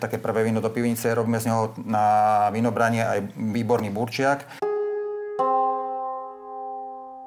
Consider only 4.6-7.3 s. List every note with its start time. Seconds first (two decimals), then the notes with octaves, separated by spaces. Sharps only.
4.62 G#4
5.39 C4